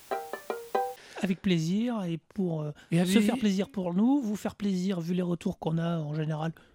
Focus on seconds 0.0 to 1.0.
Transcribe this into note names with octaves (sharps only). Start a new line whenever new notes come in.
A#4 E5 G5
D5
A#4
B4 G5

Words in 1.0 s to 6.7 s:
Avec plaisir et pour euh, Et se faire plaisir pour nous, vous faire plaisir vu les retours qu'on a en général